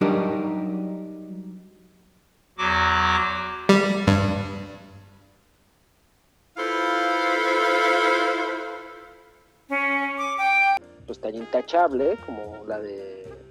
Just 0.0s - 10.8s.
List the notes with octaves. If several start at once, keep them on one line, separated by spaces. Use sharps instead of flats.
F#3 G3 D4 D#4 G4 A#4
E2 F#3 F#4 D6
G3
G2
E4 F4 A4 B4 C5 F5
C#4
D6
G5